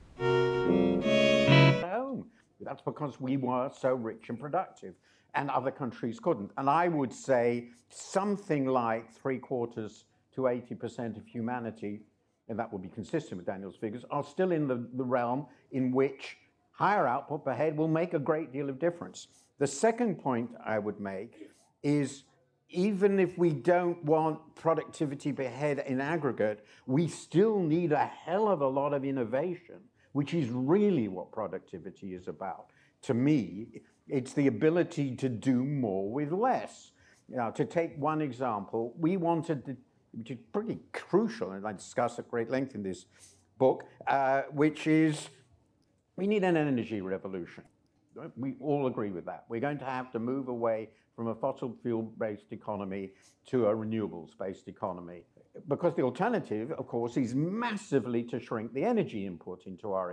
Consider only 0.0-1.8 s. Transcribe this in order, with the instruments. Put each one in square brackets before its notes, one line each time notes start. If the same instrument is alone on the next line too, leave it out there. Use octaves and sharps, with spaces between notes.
[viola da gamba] C3 F#4 A#4
[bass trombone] F2 [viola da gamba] G3
[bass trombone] C#2 [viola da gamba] A3 [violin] C#5 D#5
[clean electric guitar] C#3 F#3 E4 [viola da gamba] B4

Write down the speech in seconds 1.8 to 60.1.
home. That's because we were so rich and productive, and other countries couldn't. And I would say something like three quarters to 80% of humanity, and that would be consistent with Daniel's figures, are still in the, the realm in which higher output per head will make a great deal of difference. The second point I would make is even if we don't want productivity per head in aggregate, we still need a hell of a lot of innovation, which is really what productivity is about. To me, it's the ability to do more with less. Know, to take one example, we wanted, to, which is pretty crucial, and I discuss at great length in this book, uh, which is we need an energy revolution. We all agree with that. We're going to have to move away from a fossil fuel based economy to a renewables based economy. Because the alternative, of course, is massively to shrink the energy input into our